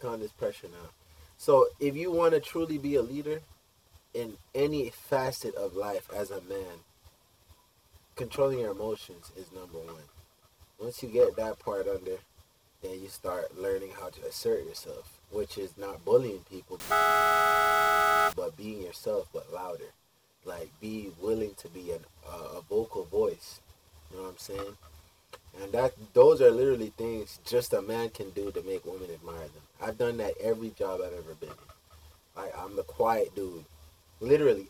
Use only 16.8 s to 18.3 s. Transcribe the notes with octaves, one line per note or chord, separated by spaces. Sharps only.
G#4 E5 F#5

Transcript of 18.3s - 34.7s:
but being yourself, but louder. Like, be willing to be an, uh, a vocal voice. You know what I'm saying? And that those are literally things just a man can do to make women admire them. I've done that every job I've ever been in. Like I'm the quiet dude. Literally